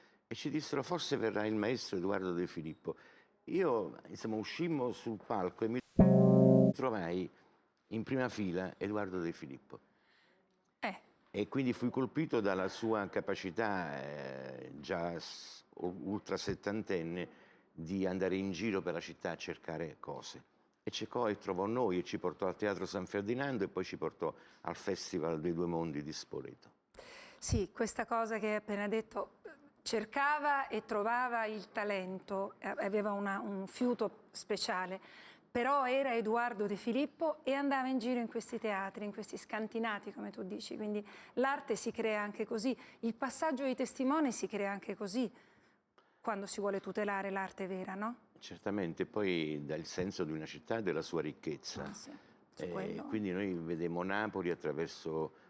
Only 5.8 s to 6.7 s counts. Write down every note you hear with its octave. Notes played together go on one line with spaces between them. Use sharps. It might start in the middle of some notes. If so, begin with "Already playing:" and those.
C3 F#3 G#3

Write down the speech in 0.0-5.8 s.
e ci dissero forse verrà il maestro Edoardo De Filippo. Io, insomma, uscimmo sul palco e mi